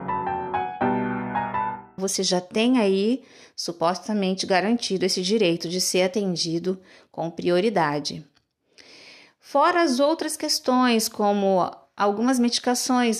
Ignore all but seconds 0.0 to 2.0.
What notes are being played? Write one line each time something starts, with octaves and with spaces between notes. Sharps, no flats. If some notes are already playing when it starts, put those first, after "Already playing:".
Already playing: F1 E2 C#3 F#3
A5 B5
G5 A5
F#5 G#5
C2 B2 G3 B3 D#4 G5 A5
G#5 A#5
A5 B5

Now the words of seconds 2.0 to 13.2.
você já tem aí supostamente garantido esse direito de ser atendido com prioridade. Fora as outras questões, como algumas medicações,